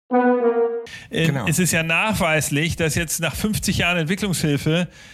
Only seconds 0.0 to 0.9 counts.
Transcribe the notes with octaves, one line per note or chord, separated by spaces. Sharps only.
B3
A#3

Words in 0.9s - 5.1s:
äh, genau. es ist ja nachweislich, dass jetzt nach 50 Jahren Entwicklungshilfe